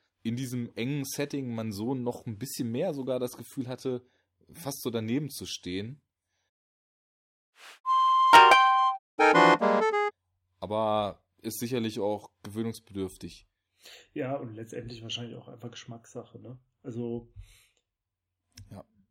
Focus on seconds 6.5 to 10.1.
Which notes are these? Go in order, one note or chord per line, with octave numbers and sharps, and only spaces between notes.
C6
G3 F#4 A#4
G5
D#4 A4 A#4 G5 G#5
E3 F3 D4 F#4 B4 C6
G3 G#3 A#3
A4
G#4